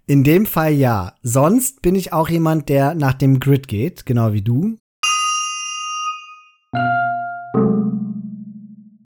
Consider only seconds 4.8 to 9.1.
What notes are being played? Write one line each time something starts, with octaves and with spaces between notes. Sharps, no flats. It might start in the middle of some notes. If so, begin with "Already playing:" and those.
D#6 D#7 F7
B2 F5 F6
C3 F#3 G#3 A3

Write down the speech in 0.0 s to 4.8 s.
In dem Fall ja. Sonst bin ich auch jemand, der nach dem Grid geht, genau wie du.